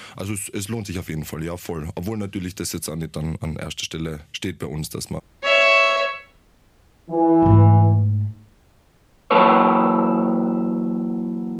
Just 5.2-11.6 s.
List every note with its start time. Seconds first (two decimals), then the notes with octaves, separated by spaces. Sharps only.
5.43 C#5 E5
7.10 E3
7.42 G#2 A3
9.31 E3 F#3 A#3 A4 B4 C#5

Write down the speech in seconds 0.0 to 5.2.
Also es, es, lohnt sich auf jeden Fall, ja, voll. Obwohl natürlich das jetzt auch nicht an, an erster Stelle steht bei uns, dass wir